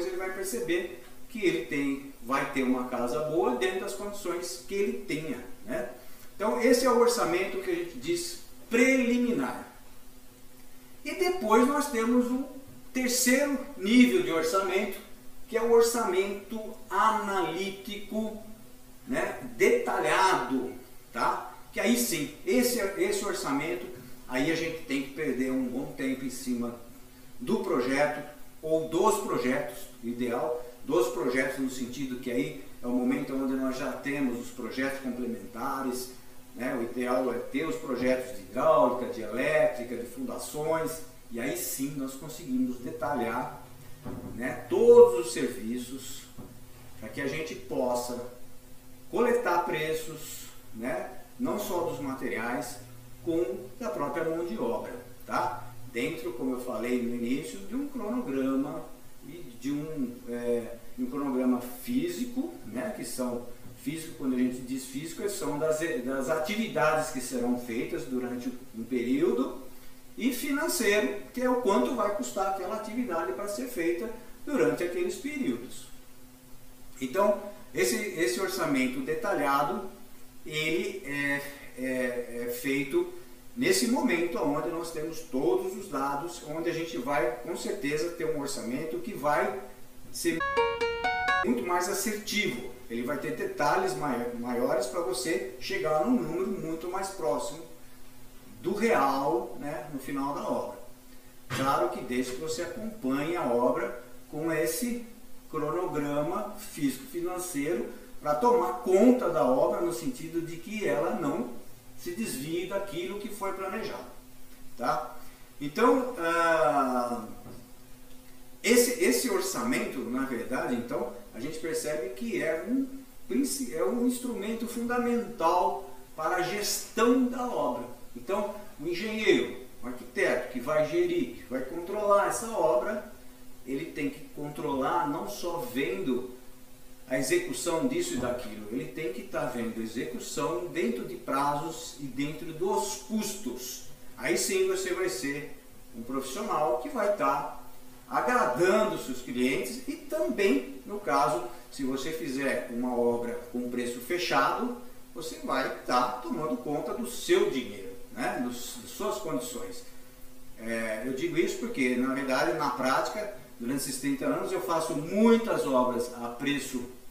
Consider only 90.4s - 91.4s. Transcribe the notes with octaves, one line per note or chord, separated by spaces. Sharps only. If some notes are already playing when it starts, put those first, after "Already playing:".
Already playing: C#5
A#4
A#4
F#5
C#5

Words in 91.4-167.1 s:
muito mais assertivo. Ele vai ter detalhes maiores para você chegar num número muito mais próximo do real né, no final da obra. Claro que desde que você acompanhe a obra com esse cronograma físico-financeiro para tomar conta da obra no sentido de que ela não se desvie daquilo que foi planejado. Tá? Então, uh, esse, esse orçamento, na verdade, então, a gente percebe que é um, é um instrumento fundamental para a gestão da obra. Então, o engenheiro, o arquiteto que vai gerir, que vai controlar essa obra, ele tem que controlar não só vendo a execução disso e daquilo, ele tem que estar tá vendo a execução dentro de prazos e dentro dos custos. Aí sim você vai ser um profissional que vai estar tá agradando seus clientes e também, no caso, se você fizer uma obra com preço fechado, você vai estar tá tomando conta do seu dinheiro, né? Dos, das suas condições. É, eu digo isso porque, na verdade, na prática, durante esses 30 anos, eu faço muitas obras a preço